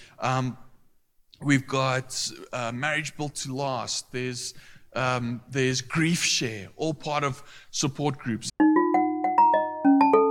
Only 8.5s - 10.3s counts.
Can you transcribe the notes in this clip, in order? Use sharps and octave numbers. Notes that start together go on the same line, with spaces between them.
D#4
F4
F#5
F#5
A#5
D#5
C#4
A5
A4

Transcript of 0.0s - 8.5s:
um, We've got uh, Marriage Built to Last. There's, um, there's Grief Share, all part of support groups.